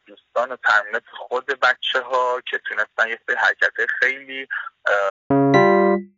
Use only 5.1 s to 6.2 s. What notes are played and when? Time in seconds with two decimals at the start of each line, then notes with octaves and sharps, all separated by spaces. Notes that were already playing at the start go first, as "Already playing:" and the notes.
5.30 C#3
5.54 G3 F4 B6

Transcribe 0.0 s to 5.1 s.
دوستان و تمرینات خود بچه ها که تونستن یه سری حرکت خیلی